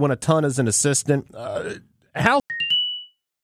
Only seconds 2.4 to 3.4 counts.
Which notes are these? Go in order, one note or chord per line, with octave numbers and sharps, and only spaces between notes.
A#6
F7
F#7